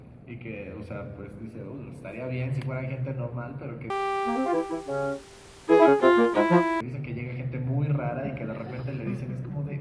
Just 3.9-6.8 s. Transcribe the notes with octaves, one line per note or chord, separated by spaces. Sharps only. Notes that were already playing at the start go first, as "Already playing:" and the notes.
Already playing: G4
A#3
C3 C4
F4
E3 E4
E3 E4
C#3 C#4
E3 E4 G#4
E4
C#3 C#4
C3 C4 F4
A#2 A#3
G#2 G#3 E4
F3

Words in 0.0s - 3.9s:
Y que, o sea, pues dice, "Uh, estaría bien si fuera gente normal, pero que